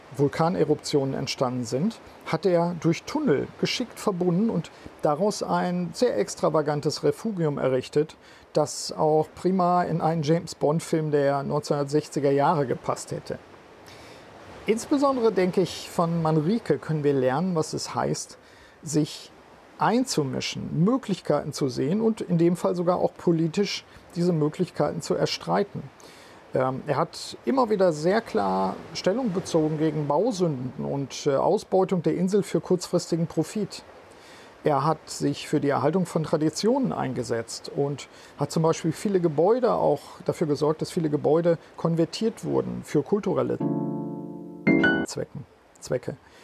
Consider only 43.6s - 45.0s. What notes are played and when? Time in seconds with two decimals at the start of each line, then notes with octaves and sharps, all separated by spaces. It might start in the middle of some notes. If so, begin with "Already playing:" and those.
Already playing: D3 F3 A3 C#4 E4
44.66 E3 G3 A#3 C#4 E4 C7
44.84 F#6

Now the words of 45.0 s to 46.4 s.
Zwecken, Zwecke.